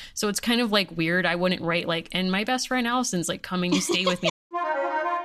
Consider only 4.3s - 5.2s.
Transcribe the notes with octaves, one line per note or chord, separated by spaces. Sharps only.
F4
D#4
C#4
F4
D#4
F4